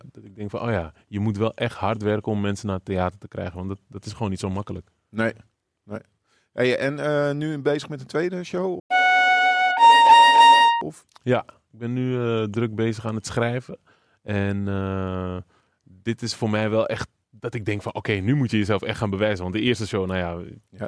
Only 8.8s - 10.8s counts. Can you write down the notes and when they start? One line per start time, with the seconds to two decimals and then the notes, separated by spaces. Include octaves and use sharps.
8.93 F#5
9.79 A#5
10.08 A#5
10.37 A#5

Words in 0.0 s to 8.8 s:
ik denk van, oh ja, je moet wel echt hard werken om mensen naar het theater te krijgen. Want dat, dat is gewoon niet zo makkelijk. Nee. nee. En eh, nu bezig met een tweede show?